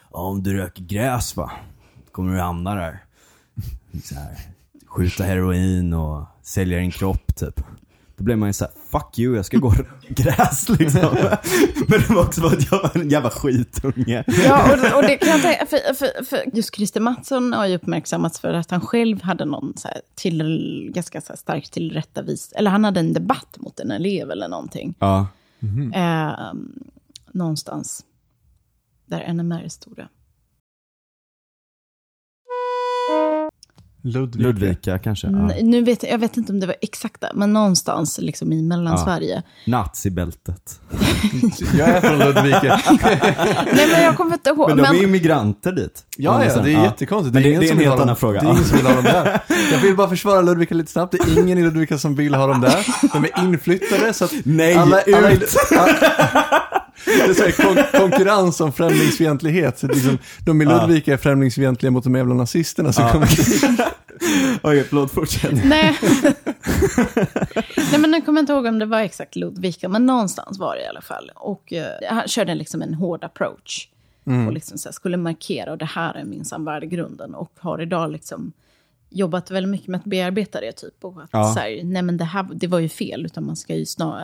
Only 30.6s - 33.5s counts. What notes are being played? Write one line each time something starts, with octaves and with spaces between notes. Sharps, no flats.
B4
D#4